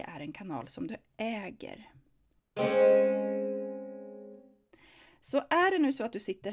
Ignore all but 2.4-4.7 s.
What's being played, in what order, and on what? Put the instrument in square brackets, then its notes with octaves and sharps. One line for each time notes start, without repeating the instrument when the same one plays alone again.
[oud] G#3 C4 C#4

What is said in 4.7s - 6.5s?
Så är det nu så att du sitter